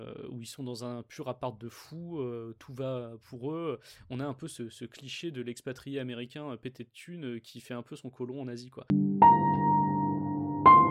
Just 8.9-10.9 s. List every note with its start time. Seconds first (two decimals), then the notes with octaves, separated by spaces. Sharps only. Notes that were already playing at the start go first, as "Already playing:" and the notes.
Already playing: D3 G3 D4
9.22 A#5
10.66 C6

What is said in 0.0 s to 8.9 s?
où ils sont dans un pur appart de fous, euh, tout va pour eux, on a un peu ce, ce cliché de l'expatrié américain euh, pété de thunes euh, qui fait un peu son colon en Asie, quoi.